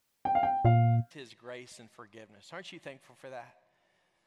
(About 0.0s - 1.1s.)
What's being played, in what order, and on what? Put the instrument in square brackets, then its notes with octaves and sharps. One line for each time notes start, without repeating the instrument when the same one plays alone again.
[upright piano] G5
F5
G5
[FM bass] A#2 [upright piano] F5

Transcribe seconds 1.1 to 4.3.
his grace and forgiveness. Aren't you thankful for that?